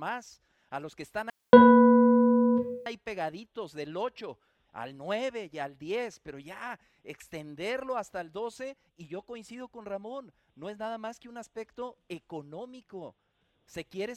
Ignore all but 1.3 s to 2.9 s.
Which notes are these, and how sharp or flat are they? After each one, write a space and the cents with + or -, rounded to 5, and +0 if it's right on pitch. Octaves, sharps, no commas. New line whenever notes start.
A#3 +0 B4 +0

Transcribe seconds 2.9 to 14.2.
ahí pegaditos del 8 al 9 y al 10, pero ya extenderlo hasta el 12 y yo coincido con Ramón, no es nada más que un aspecto económico. Se quiere